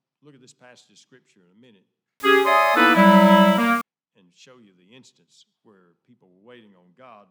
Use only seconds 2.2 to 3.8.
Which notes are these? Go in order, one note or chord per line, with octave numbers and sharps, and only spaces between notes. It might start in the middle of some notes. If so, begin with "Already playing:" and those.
C#4 G4 G#4
C#5 D5 E5 G#5 C6 D#6
A#3 B3 D#4 E4 A4 B4
F#3 G3 E4
A#3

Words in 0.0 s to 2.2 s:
look at this passage of Scripture in a minute